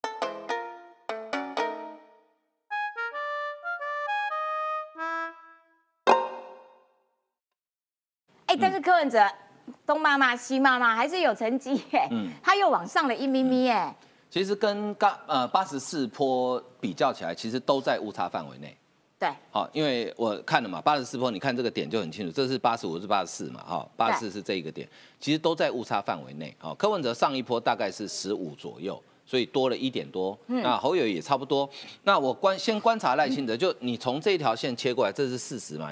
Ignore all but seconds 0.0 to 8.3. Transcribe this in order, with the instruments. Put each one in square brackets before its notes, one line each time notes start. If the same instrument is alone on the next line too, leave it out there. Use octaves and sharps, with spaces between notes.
[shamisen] A4
E3 G#3 C5
F4 A#4
A3
F#3 C#4 D5
A3 D#4 A#4
[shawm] G#5
A#4
D5
F5
D5
G#5
D#5
E4
[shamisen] C5 G#5 A#5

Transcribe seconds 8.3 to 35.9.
哎，但是柯文哲东妈妈西妈妈还是有成绩哎，嗯。他又往上了一咪咪哎，其实跟刚呃八十四坡比较起来，其实都在误差范围内。对，好，因为我看了嘛，八十四坡，你看这个点就很清楚，这是八十五，是八十四嘛，哈，八十四是这一个点，其实都在误差范围内。好，柯文哲上一波大概是十五左右，所以多了一点多。那侯友也差不多。那我观先观察赖清德，就你从这一条线切过来，这是事实嘛？